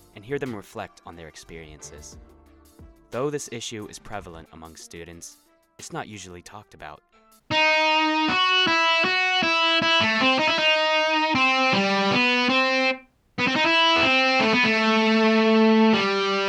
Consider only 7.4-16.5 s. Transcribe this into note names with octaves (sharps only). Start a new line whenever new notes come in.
D#4
F#4
E4
F#4
E4
E4
A3
C4
D#4
E4
D#4
C4
G3
B3
C4
B3
C4
D#4
E4
B3
C4
A3
B3
A3
G3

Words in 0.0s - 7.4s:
and hear them reflect on their experiences. Though this issue is prevalent among students, it's not usually talked about.